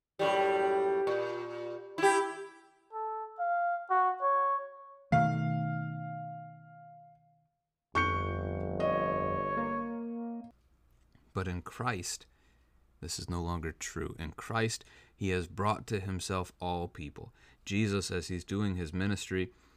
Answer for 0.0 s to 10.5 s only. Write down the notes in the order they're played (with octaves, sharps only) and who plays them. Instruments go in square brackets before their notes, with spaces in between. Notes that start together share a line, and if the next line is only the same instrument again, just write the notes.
[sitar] F#2 A2 G3
A#2
E4 G4
[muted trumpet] A4
F5
F#4
C#5
[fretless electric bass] B2 D#3 A3 [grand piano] F5
[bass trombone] G1 [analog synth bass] F2 [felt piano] C#6 G6 C#7
[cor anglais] C#5 [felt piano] D#5
[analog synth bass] A#3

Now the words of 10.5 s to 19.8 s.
But in Christ, this is no longer true. In Christ, he has brought to himself all people. Jesus, as he's doing his ministry,